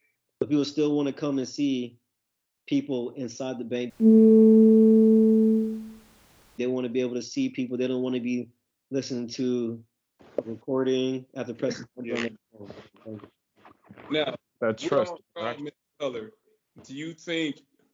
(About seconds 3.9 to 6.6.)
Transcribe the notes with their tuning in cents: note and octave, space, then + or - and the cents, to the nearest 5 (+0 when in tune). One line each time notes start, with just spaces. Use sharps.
A3 +5